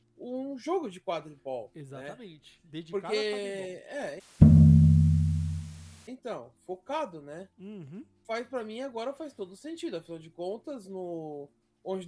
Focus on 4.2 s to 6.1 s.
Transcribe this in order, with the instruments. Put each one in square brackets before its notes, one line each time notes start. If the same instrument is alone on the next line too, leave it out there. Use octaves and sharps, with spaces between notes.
[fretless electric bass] F2 D#3 A3 A#3